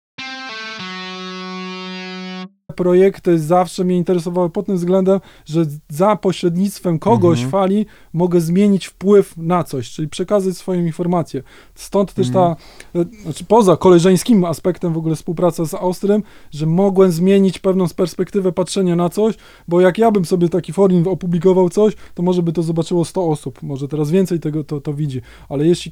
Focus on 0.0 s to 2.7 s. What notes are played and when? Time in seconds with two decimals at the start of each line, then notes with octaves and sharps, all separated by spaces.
0.19 C4
0.49 A3
0.79 F#3